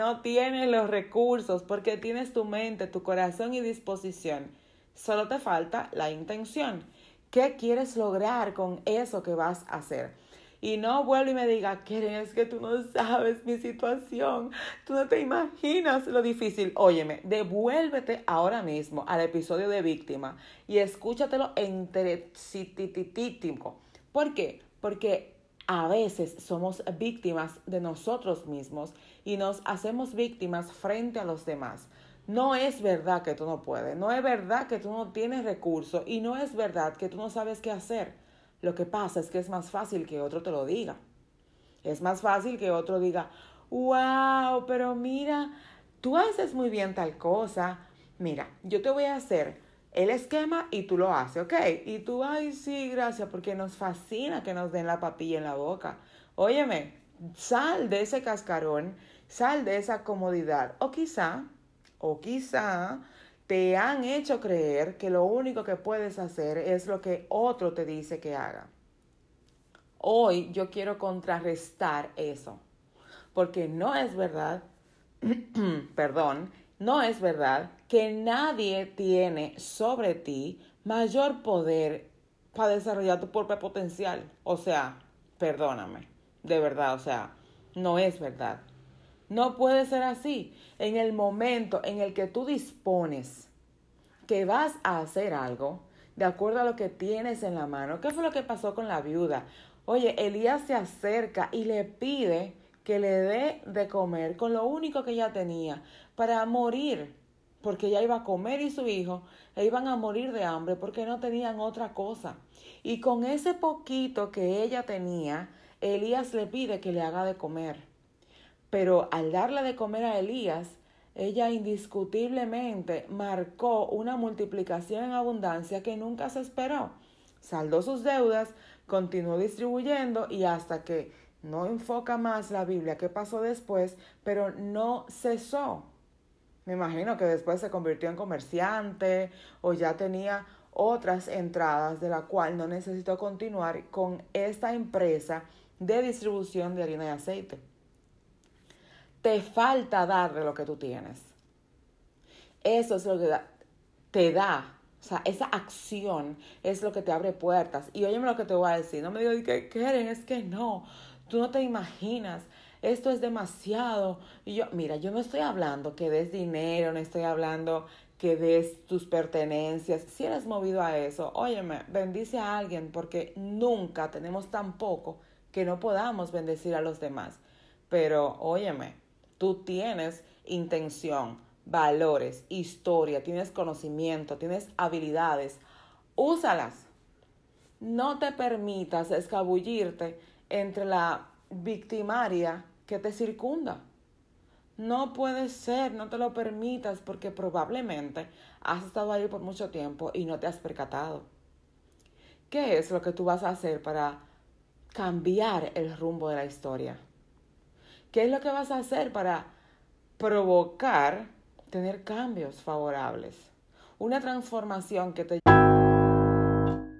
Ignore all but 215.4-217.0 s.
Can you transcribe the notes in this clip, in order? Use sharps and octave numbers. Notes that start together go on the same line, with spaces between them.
G#1 F#4 G5 B5 E6 G#6